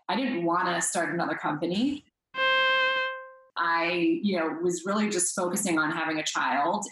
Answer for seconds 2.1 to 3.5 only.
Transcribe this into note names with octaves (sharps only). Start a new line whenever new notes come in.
C5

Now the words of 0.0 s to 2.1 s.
I didn't want to start another company.